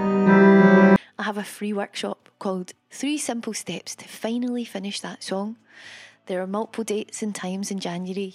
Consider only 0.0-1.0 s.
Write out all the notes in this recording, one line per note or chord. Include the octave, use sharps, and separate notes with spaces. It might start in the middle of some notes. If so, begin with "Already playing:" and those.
Already playing: G3 B3 D#4 D#5
G3 E4 G4 C5
F#3
G3